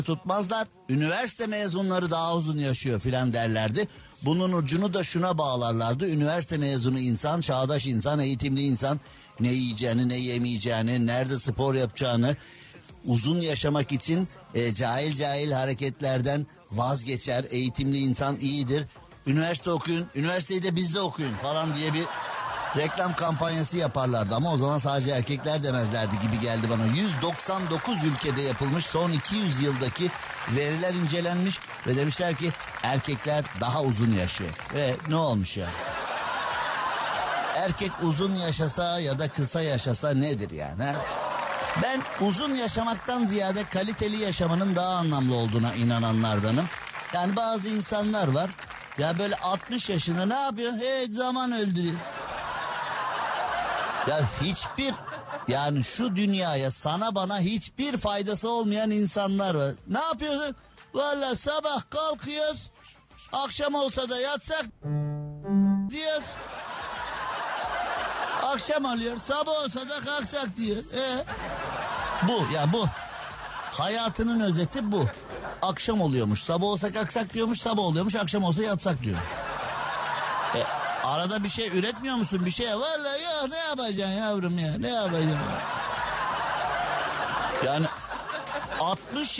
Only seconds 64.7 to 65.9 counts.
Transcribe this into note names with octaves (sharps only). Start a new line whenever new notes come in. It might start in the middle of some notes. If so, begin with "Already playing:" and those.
D3
G3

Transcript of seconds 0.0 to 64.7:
tutmazlar. Üniversite mezunları daha uzun yaşıyor filan derlerdi. Bunun ucunu da şuna bağlarlardı. Üniversite mezunu insan, çağdaş insan, eğitimli insan ne yiyeceğini, ne yemeyeceğini, nerede spor yapacağını uzun yaşamak için e, cahil cahil hareketlerden vazgeçer. Eğitimli insan iyidir. Üniversite okuyun, üniversiteyi de bizde okuyun falan diye bir reklam kampanyası yaparlardı ama o zaman sadece erkekler demezlerdi gibi geldi bana. 199 ülkede yapılmış son 200 yıldaki veriler incelenmiş ve demişler ki erkekler daha uzun yaşıyor. Ve ne olmuş ya? Erkek uzun yaşasa ya da kısa yaşasa nedir yani? ha? Ben uzun yaşamaktan ziyade kaliteli yaşamanın daha anlamlı olduğuna inananlardanım. Yani bazı insanlar var. Ya böyle 60 yaşında ne yapıyor? Hey zaman öldürüyor. Ya hiçbir yani şu dünyaya sana bana hiçbir faydası olmayan insanlar var. Ne yapıyorsun? Valla sabah kalkıyoruz. Akşam olsa da yatsak